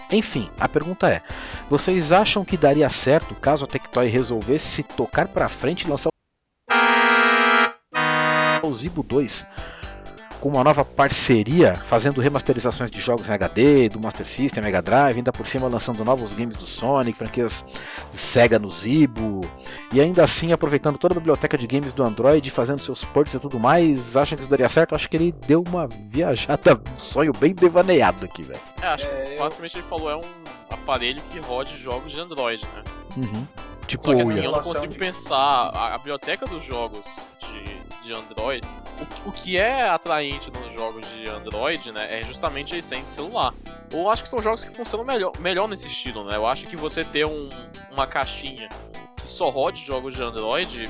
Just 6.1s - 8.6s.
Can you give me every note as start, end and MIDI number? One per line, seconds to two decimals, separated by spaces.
6.70 7.65 58
6.70 7.65 59
6.70 7.65 68
6.70 7.65 70
6.70 7.65 76
6.70 7.65 79
7.94 8.56 51
7.94 8.56 59
7.94 8.56 63
7.94 8.56 75